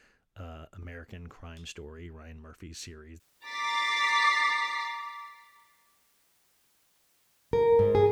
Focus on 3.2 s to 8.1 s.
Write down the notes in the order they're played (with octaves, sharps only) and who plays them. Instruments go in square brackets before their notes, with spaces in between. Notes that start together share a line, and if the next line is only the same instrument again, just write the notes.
[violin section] A#5 D6 A6 B6 C7
[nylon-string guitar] A#4
G#2
G#4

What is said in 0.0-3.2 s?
uh, American Crime Story, Ryan Murphy's series.